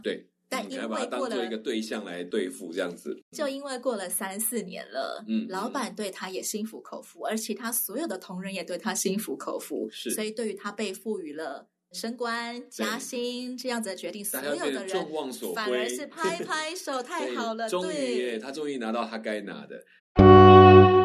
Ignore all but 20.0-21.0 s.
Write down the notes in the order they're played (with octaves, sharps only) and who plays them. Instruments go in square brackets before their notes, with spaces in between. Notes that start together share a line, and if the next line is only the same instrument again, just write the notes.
[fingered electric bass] G2 [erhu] F#4